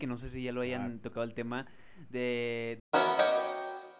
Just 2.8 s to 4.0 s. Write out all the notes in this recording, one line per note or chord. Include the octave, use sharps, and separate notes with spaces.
E3 B3 C#4 F#4 A#4
F#4 G4 C#5 D#5 G5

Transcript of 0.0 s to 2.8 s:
que no sé si ya lo hayan tocado el tema. De,